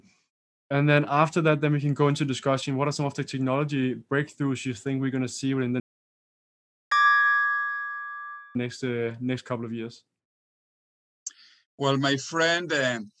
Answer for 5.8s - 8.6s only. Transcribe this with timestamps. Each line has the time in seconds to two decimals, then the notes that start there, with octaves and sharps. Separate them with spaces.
6.91 D6 G#6 A#6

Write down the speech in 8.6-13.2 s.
next uh, next couple of years? Well, my friend uh,